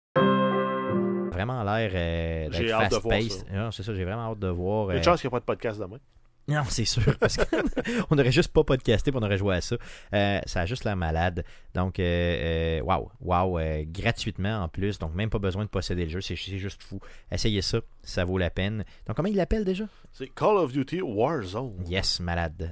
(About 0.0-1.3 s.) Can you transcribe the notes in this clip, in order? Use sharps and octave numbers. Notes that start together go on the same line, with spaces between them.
C3 G3 C5
G4
A#2 G3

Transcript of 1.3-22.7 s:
vraiment l'air euh, J'ai d'être hâte de voir fast-paced. Non, C'est ça, j'ai vraiment hâte de voir. une euh, chance qu'il n'y a pas de podcast demain. Non, c'est sûr, parce qu'on n'aurait juste pas podcasté, on aurait joué à ça. Euh, ça a juste l'air malade. Donc, euh, euh, wow, wow, euh, gratuitement en plus, donc même pas besoin de posséder le jeu, c'est juste fou. Essayez ça, ça vaut la peine. Donc, comment il l'appelle déjà? C'est Call of Duty Warzone. Yes, malade.